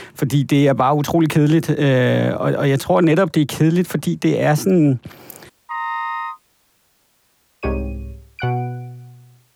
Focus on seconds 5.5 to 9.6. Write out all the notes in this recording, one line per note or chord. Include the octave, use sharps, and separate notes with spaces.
A#5 C6 D#6
C2 G#2 G4 C#5 D#7
B2 F#5 F#6 D7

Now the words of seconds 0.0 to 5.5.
fordi det er bare utrolig kedeligt. Øh, og, og jeg tror netop, det er kedeligt, fordi det er sådan